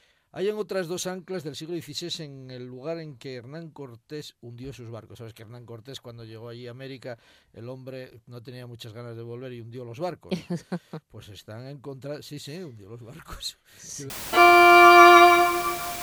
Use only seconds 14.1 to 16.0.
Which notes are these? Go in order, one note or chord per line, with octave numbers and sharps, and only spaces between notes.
F4 D6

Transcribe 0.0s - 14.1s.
Hay en otras dos anclas del siglo XVI en el lugar en que Hernán Cortés hundió sus barcos. Sabes que Hernán Cortés cuando llegó allí a América, el hombre no tenía muchas ganas de volver y hundió los barcos. Pues están encontrados, sí, sí, hundió los barcos, Sí. de